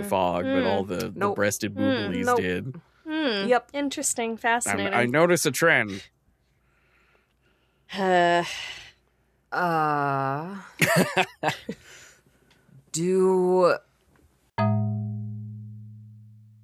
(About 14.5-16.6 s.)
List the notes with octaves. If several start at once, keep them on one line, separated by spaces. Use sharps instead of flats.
A2 G#3 E5 D#6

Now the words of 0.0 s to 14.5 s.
Mm. fog, but Mm. all the, the Nope. breasted Mm. Nope. did. Hmm. Yep. Interesting. I, Fascinating. I notice a trend. Uh, Uh, do